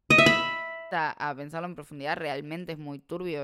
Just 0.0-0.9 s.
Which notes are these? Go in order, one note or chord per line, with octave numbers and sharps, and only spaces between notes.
D#5
E5
B5